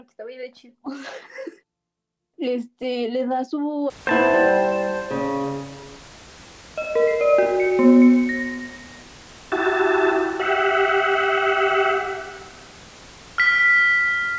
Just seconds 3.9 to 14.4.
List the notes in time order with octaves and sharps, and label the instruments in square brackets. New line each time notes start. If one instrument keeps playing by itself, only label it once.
[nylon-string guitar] B3 E4 [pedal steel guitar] C5 A5
[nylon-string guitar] G3
C#3
[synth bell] D#5
A#4
C7
D5
F#4
C#7
B3
C#7
A#6
[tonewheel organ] E4 F#4 G4 A5
G4 E5 F#5
[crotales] F6 B6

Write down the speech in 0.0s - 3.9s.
que estaba ahí de chismosa, este, le da su